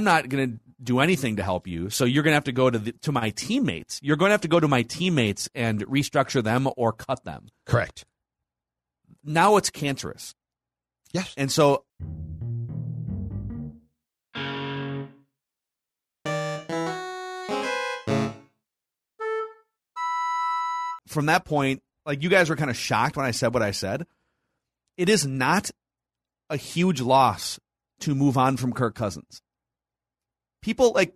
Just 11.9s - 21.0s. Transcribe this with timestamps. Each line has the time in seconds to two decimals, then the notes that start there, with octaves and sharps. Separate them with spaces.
12.00 F1 D#2
12.41 A#2
12.69 A#2 D#3 E3
13.07 C#2 F#2 G3 A#3
13.30 A1 G2 D4
13.50 D2 A#3
14.35 C#3 A#3
16.25 D#3 D5
16.69 E3 E4
16.86 F#4
17.49 G#3 C4 C#4
17.62 B4 C5 G#5
18.07 A2 C#3 A3
19.20 A4
19.96 B5 E6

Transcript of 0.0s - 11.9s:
not going to do anything to help you, so you're going to have to go to the, to my teammates. You're going to have to go to my teammates and restructure them or cut them." Correct. Now it's cancerous. Yes. And so